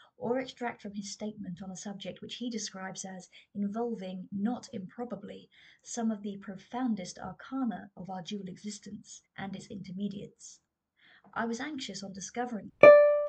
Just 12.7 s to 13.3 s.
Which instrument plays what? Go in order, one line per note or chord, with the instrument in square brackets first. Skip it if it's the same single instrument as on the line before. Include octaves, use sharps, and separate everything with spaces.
[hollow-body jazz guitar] D5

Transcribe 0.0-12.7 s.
or extract from his statement on a subject which he describes as involving, not improbably, some of the profoundest arcana of our dual existence and its intermediates. I was anxious on discovering